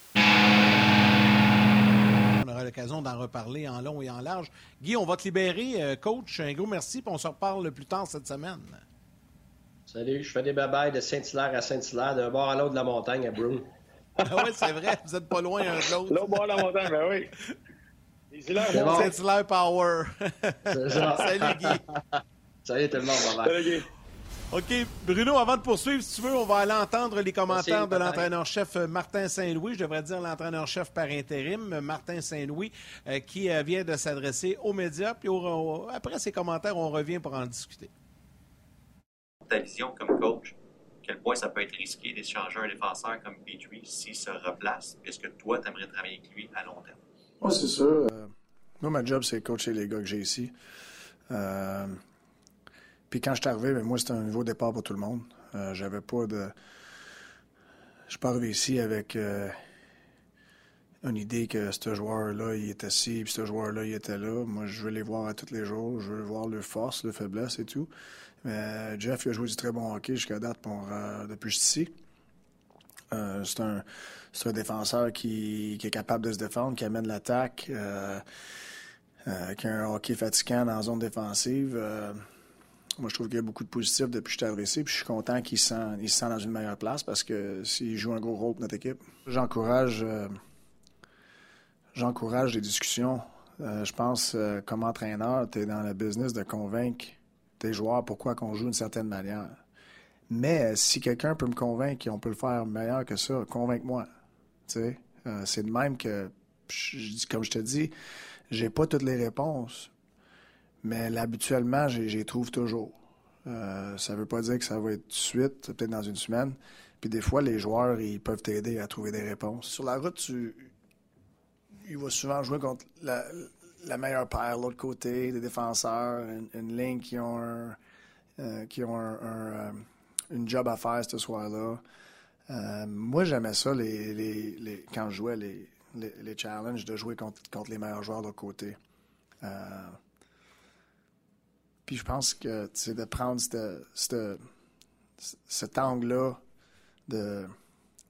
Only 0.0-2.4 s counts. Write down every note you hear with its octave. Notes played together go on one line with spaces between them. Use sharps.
G#2 B2